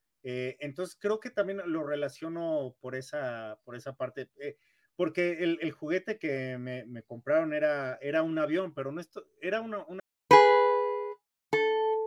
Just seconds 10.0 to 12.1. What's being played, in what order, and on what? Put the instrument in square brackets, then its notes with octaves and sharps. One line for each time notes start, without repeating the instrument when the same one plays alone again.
[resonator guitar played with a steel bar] G#4 B4
A4